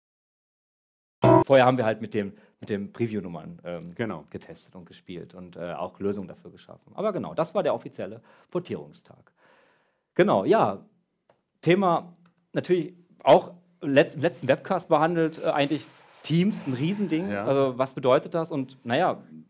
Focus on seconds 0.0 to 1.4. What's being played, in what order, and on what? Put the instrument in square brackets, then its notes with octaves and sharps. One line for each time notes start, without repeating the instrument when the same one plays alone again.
[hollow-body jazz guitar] B1 [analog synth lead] E4